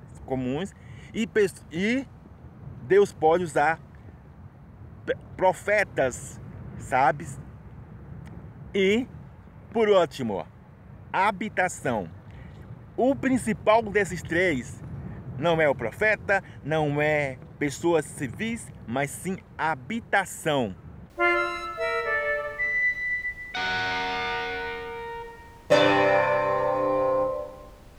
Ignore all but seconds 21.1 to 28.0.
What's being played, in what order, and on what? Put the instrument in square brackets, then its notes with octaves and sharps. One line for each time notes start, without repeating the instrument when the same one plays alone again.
[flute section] F4 D5
E6
A#4 E5 E6
A4 D5
[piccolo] B6
[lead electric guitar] A#4 F#5
[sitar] G2 C3 D5